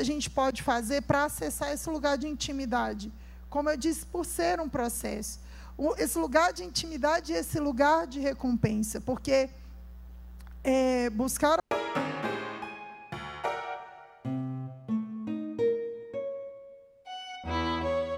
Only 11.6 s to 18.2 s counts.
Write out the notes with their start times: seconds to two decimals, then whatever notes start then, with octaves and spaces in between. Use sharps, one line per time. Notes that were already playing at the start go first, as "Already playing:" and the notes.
11.71 E4 G#4 A#4 D5 A#5
11.95 G#1 D3 C4 C#4 C#5
12.23 A2 G#3 G4 G#4 C5
12.62 G#5
13.12 D2
13.44 A#4 D5 E5 F#5 G5 A#5
14.25 C3
14.88 A3
15.27 D#4
15.59 A#4
16.13 C#5
17.06 F#5
17.44 E2 E4
17.84 C#5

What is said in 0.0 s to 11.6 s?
gente pode fazer para acessar esse lugar de intimidade. Como eu disse, por ser um processo. Esse lugar de intimidade e esse lugar de recompensa. Porque é, buscar